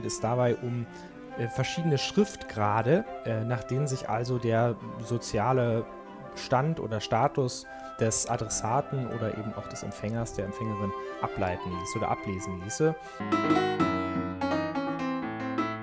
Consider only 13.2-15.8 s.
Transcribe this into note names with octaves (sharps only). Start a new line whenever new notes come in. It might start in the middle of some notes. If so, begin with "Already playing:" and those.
Already playing: G#2 F#3
E4
D#3
E4
F#4
F#2 E4
F#2
C#4
E3 D#4
C#4
E3
C4
A2
C4
A2 E4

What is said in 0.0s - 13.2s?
es dabei um äh, verschiedene Schriftgrade, äh, nach denen sich also der soziale Stand oder Status des Adressaten oder eben auch des Empfängers, der Empfängerin ableiten ließ oder ablesen ließe.